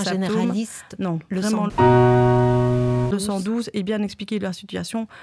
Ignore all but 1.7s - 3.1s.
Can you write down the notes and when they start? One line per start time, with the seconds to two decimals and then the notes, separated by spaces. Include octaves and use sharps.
1.78 B2 F#4 A#5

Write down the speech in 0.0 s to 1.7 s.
les généraliste non le vraiment 112.